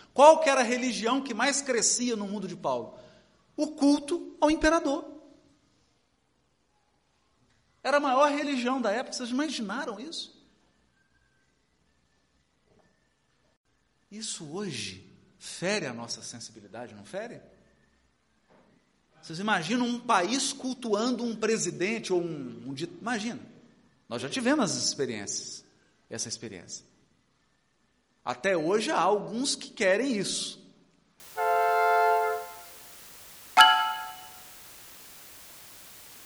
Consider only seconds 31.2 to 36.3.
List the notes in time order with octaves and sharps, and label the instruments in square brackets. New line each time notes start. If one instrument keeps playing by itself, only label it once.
[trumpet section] A4 C5 F5
[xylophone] F#5 A5 E6 F6 G#6 F#7